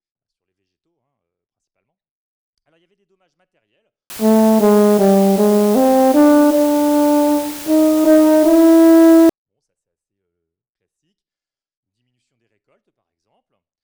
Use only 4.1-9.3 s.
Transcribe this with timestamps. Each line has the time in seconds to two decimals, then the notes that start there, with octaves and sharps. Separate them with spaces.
4.22 A3
4.61 G#3
4.99 G3
5.38 G#3
5.76 C4
6.14 D4
6.52 D4
7.68 D#4
8.06 D#4
8.45 E4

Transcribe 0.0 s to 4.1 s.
sur les végétaux hein, euh, principalement? Alors il y avait des dommages matériels,